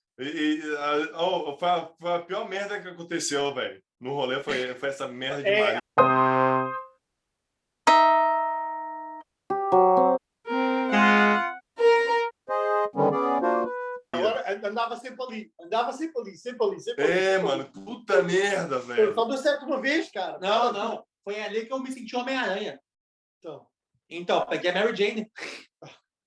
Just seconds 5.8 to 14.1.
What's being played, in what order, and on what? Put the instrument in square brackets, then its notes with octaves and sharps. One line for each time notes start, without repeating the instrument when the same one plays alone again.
[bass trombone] C3 [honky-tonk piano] C5 D#6
[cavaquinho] D#4 E5
[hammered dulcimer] G4
F#3
C4
[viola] C4 A#4
[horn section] G#3 [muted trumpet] F4 [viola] F#5
[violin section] A#4
[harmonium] G#4 C5 D#5
D3 D#3 G3 B3 C#4
B3 C#4 G#4 D5
A#3 D4 F4 F#4 C5
B4